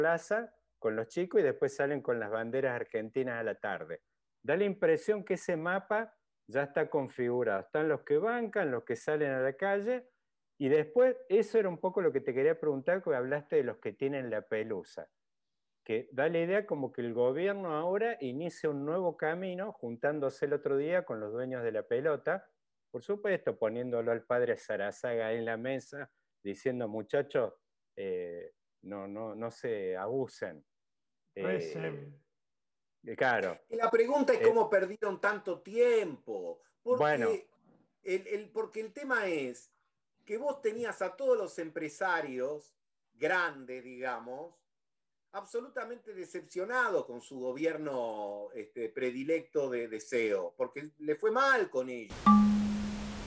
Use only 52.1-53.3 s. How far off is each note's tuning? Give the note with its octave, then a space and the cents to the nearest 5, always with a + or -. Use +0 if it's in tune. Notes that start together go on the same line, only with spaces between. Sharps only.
G#3 +0 D6 +0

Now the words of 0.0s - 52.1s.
plaza con los chicos y después salen con las banderas argentinas a la tarde. Da la impresión que ese mapa ya está configurado. Están los que bancan, los que salen a la calle, y después, eso era un poco lo que te quería preguntar, porque hablaste de los que tienen la pelusa que da la idea como que el gobierno ahora inicia un nuevo camino, juntándose el otro día con los dueños de la pelota, por supuesto poniéndolo al padre Sarazaga en la mesa, diciendo muchachos, eh, no, no, no se abusen. Eh, claro. La pregunta es cómo perdieron tanto tiempo. Porque, bueno. el, porque el tema es que vos tenías a todos los empresarios grandes, digamos, absolutamente decepcionado con su gobierno este, predilecto de deseo, porque le fue mal con ellos.